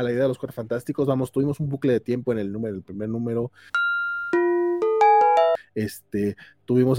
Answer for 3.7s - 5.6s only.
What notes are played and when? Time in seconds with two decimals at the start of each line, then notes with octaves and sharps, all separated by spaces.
3.75 F6
4.33 F4
4.82 A4
5.01 G#5
5.21 B4
5.37 E5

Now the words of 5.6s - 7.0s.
este, tuvimos